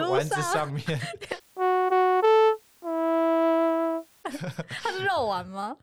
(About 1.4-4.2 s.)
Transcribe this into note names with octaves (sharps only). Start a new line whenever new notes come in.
F#4
F#4
A4
E4